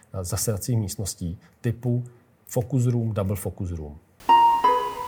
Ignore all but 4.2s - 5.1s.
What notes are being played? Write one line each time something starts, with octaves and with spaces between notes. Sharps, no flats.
F4 A#5
G#4 B4 B5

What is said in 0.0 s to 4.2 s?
zasedacích místností typu focus room, double focus room